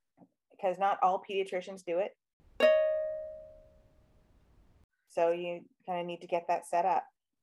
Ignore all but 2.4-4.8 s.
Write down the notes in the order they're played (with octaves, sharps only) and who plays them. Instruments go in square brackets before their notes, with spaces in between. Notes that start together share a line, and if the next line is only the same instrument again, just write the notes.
[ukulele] C#5 D#5